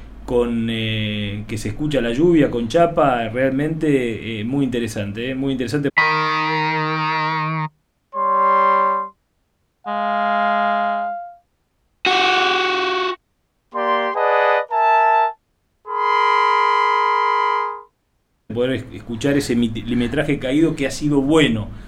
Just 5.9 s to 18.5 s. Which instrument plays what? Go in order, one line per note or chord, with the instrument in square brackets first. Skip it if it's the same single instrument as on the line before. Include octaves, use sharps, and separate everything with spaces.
[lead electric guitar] D#3 [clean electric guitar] A#4 B5
[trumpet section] G3 C#5 C6
[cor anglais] G#3 [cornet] F5
[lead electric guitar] F#4 G4
[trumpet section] A#3 G4 D5 C6
G#4 B4 D5 D#5 F#5 A5
A#4 E5 G#5 A5
G#4 A#4 B5 C6